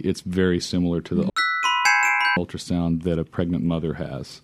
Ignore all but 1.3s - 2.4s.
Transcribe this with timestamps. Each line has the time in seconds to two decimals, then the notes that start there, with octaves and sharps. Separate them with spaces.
1.37 E6 F#6 B6
1.63 B5 C6 D#7
1.85 G#5 G6 G#6 C7 C#7 E7
2.03 C7 D7 E7
2.21 B5 G6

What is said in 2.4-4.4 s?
ultrasound that a pregnant mother has.